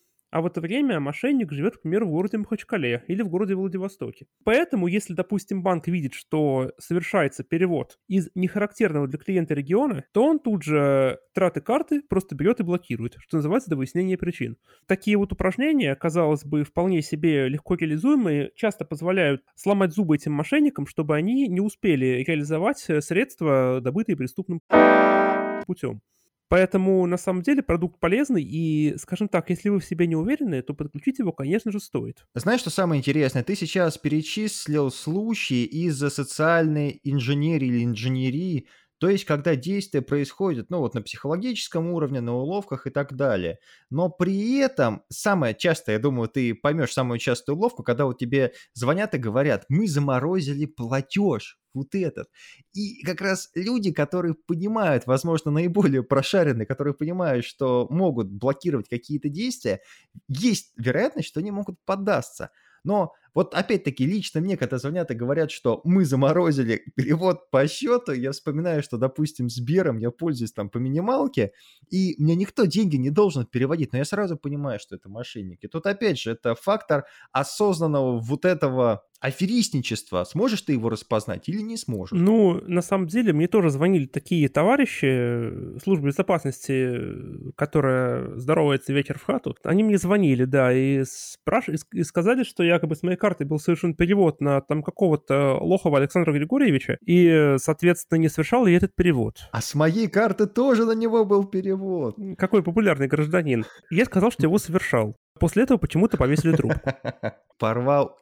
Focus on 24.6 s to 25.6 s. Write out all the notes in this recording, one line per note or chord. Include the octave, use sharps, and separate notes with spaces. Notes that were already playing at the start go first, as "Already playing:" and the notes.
G3 A3 B3 D#4